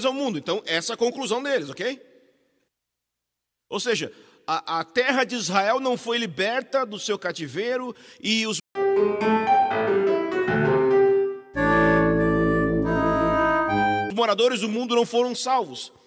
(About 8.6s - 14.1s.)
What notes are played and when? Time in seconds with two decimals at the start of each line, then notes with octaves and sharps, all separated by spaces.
8.75 G4
8.96 G#3
9.21 A3
9.47 G5
9.70 A1
9.87 G3
10.07 E4
10.32 F#4
10.48 D2
10.65 C3
10.91 G4
11.56 A1 D4 C#5 D5
12.19 D5
12.84 D#4 E4
13.68 G#2 G5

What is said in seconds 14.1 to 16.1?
moradores do mundo não foram salvos.